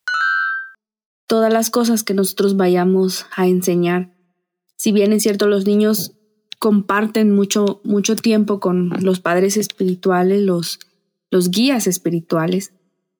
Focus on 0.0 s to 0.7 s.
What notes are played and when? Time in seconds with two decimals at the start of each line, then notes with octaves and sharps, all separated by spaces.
0.08 F#6
0.14 E6
0.21 G6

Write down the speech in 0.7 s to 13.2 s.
todas las cosas que nosotros vayamos a enseñar. Si bien es cierto, los niños comparten mucho, mucho tiempo con los padres espirituales, los, los guías espirituales,